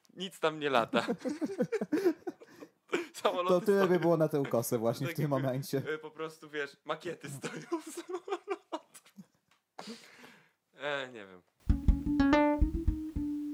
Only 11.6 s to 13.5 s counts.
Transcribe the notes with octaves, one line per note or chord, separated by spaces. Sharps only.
C#4
C#4
D4
C#4
D4
D#4
E4
D#4
D4